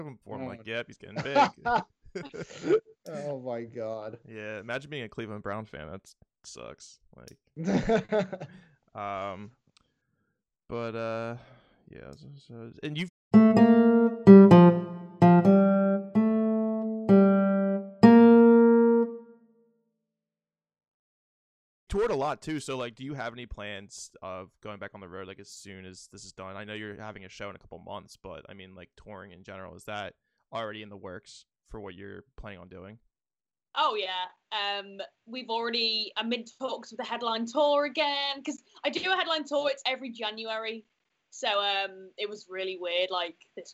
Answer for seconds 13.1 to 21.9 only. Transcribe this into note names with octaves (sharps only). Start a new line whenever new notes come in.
A3
A#3
G3
F3
F3
G3
A3
G3
A#3